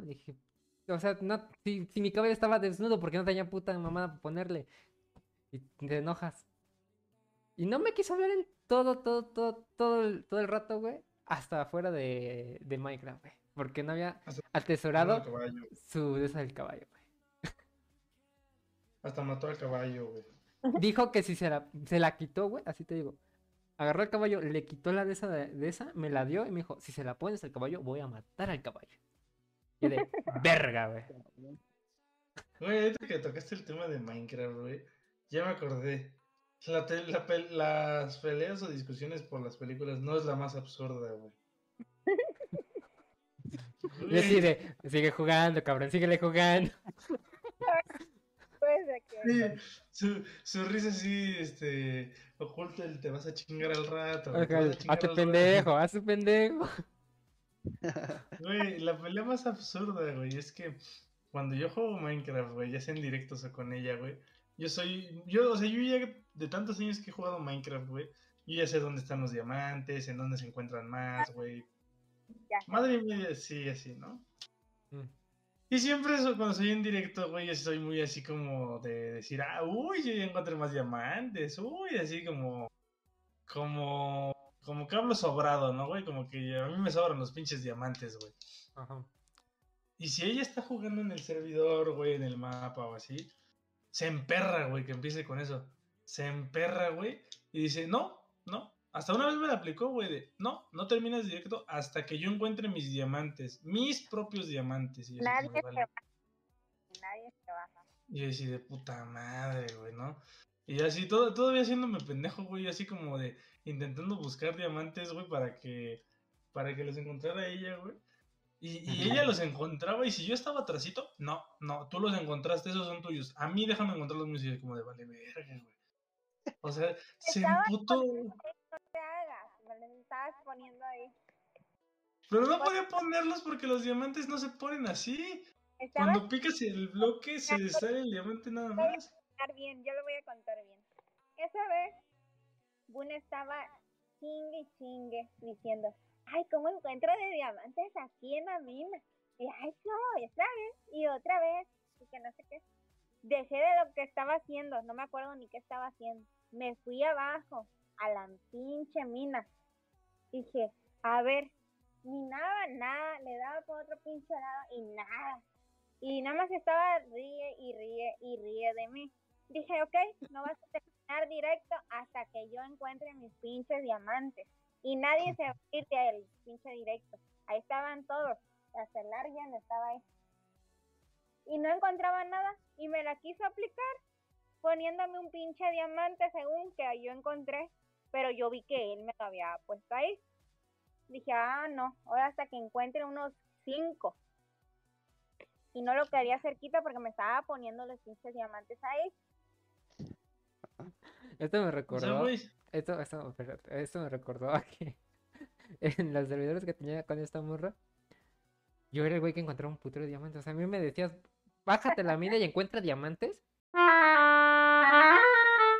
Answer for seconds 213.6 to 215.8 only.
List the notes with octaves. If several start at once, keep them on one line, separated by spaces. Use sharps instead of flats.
F4
E4
D#4
D4
C#4
D4
D#4
F4
A#4
B4
A#4
A#4
A4